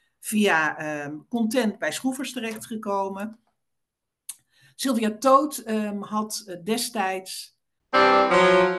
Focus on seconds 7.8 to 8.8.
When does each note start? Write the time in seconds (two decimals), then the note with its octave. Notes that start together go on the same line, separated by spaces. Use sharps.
7.94 E3 G3 C4 D4 G5
8.30 F3 F#3